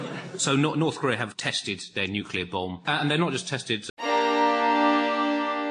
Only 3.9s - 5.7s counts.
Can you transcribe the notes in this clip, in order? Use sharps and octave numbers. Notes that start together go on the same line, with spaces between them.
A#3 D4 G4 A#5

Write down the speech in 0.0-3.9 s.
so Nor- North Korea have tested their nuclear bomb, Uh, and they're not just tested;